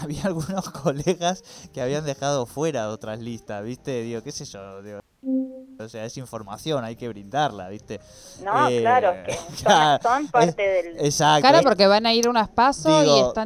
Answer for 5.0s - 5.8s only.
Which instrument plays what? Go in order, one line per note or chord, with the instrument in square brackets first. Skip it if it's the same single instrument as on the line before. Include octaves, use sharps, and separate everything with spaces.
[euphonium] C4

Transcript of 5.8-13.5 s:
o sea, es información, hay que brindarla, ¿viste? No, eh, claro, que son, parte del... Exacto. Claro, porque van a ir unas pasos y están